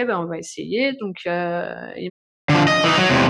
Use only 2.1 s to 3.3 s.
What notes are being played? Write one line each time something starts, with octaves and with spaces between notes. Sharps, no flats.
D3 F3
D#5
E3 D#4
F#3
E2 C3